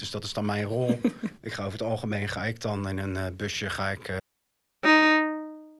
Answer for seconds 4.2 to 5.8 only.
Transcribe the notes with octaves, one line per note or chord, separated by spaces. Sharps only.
D#4